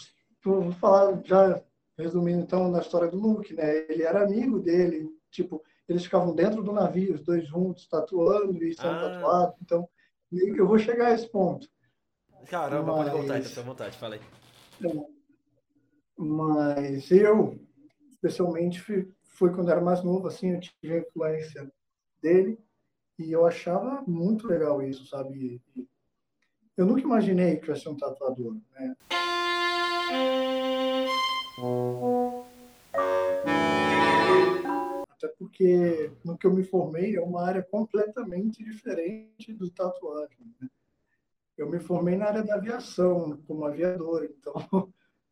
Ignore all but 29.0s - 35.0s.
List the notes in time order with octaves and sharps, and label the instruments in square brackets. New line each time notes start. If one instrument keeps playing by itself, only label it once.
[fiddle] F4
C4
C6
[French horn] B2
B3
[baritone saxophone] F#2 [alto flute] C#5 [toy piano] E5 D6
[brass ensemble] F#2 A2 [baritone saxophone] E3 [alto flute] D4
[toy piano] F4 F#4 D6 [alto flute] C#5
[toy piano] D4 B5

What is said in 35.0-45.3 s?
até porque no que eu me formei é uma área completamente diferente do tatuagem. Né? Eu me formei na área da aviação, como aviador, então.